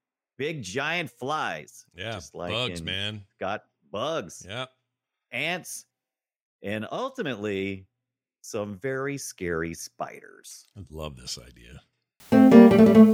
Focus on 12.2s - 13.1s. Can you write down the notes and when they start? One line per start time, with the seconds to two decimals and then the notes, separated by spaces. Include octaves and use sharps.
12.32 A3 C4
12.51 G3 A#3
12.71 G3
12.78 A3
12.86 G3
12.95 A3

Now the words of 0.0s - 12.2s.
big giant flies. Yeah, just like bugs, man. Got bugs, Yeah, ants, and ultimately some very scary spiders. I love this idea.